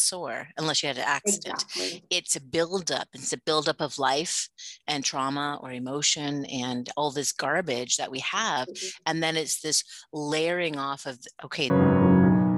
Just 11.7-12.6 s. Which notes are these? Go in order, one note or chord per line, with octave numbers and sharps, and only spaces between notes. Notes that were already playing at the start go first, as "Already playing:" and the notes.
Already playing: F#2 C#3 F#3 B4 C#5
G#1
F#2 C#3 F#3
B1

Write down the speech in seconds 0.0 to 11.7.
sore unless you had an accident. Exactly. It's a buildup. It's a buildup of life and trauma or emotion and all this garbage that we have. Mm-hmm. And then it's this layering off of, okay,